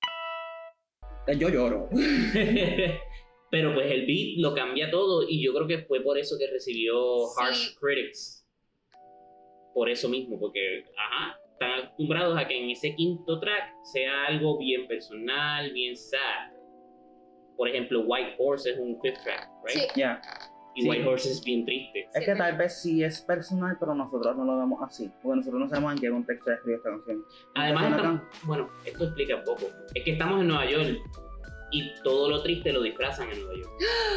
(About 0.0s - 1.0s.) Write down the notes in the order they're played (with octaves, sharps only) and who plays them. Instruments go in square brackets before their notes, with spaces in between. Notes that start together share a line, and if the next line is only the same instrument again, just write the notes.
[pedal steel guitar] E5 B5